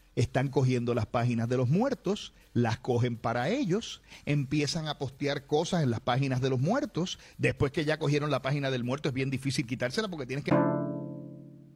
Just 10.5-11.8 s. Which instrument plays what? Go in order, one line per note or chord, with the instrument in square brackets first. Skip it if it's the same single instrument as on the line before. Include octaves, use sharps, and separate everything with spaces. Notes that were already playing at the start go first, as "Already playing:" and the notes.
[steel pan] C#3 F3 A3 D4 E4 C5